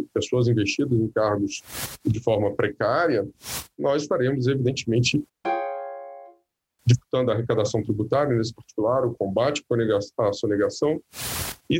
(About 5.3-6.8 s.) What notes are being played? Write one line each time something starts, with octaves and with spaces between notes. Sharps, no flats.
F4 G#4 C#5 G5